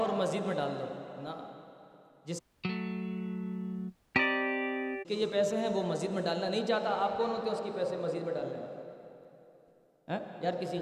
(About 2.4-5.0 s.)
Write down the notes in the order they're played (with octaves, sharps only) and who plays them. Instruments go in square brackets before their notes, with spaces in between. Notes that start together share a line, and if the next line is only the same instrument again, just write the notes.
[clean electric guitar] F#3 A3
[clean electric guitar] C4 D#5 A#5 [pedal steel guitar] G4 D5